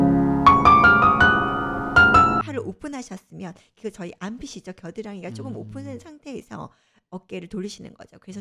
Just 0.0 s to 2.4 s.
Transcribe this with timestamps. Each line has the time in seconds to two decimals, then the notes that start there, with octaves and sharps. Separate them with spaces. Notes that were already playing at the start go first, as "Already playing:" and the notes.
Already playing: C#2 C#3 F3
0.46 C#6
0.65 D6
0.84 F6
1.02 D#6
1.20 F#6
1.96 F6
2.14 E6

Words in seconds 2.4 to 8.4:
팔을 오픈하셨으면 그 저희 암핏이죠. 겨드랑이가 조금 음. 오픈한 상태에서 어깨를 돌리시는 거죠. 그래서